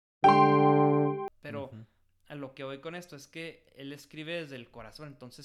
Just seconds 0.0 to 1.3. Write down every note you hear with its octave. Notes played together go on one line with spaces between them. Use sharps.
D3 G#3 G4 G5 C6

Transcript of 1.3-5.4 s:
Pero a lo que voy con esto es que él escribe desde el corazón, entonces